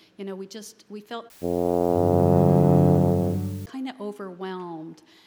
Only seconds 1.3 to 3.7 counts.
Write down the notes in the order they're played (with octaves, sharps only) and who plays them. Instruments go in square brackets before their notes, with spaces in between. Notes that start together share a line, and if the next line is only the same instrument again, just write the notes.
[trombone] F2
[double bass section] G2 D3 F#3